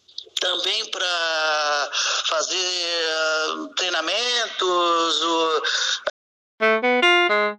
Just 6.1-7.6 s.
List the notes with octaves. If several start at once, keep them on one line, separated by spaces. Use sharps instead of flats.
A3
B3
F4
G#3